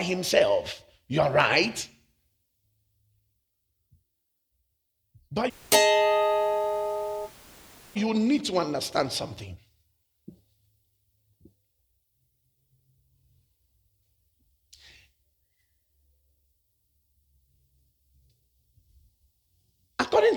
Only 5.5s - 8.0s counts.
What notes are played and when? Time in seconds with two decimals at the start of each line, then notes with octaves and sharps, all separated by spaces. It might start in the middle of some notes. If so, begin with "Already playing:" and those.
5.72 G#4 D#5 A5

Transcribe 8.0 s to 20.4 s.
you need to understand something. According